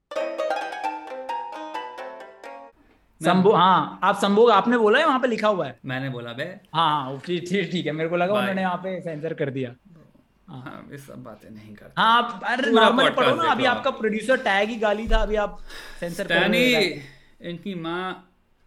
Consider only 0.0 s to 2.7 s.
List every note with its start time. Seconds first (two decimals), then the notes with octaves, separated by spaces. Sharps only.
0.11 D5
0.16 A3 C4 E4 C#5 D#5
0.38 C#3 C#5 D#5
0.50 F5 G5
0.56 G#5
0.61 E3 G3 G5
0.72 F#5 G#5
0.84 D#3 G5 A5
1.07 G3 C4
1.29 B2 G#5 A#5
1.52 G#3 C4 D#4
1.74 B2 A5 B5
1.98 F#3 A3 C4
2.20 G3
2.44 A#3 C#4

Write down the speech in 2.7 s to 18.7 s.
संभोग हाँ आप संभोग आपने बोला है वहाँ पे लिखा हुआ है। मैंने बोला बे। हाँ हाँ ठीक ठीक ठीक है मेरे को लगा उन्होंने यहाँ पे सेंसर कर दिया। हाँ। ये सब बातें नहीं करते। हाँ आप अरे नॉर्मल पढ़ो ना अभी आपका प्रोड्यूसर टैग ही गाली था अभी आप सेंसर कर इनकी माँ